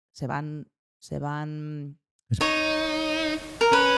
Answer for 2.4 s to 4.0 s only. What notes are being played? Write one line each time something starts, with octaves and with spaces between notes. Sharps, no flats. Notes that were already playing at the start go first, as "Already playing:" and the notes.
D#4 C#5
A#4
C#4 B4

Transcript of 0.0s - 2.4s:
Se van. Se van ¿Es,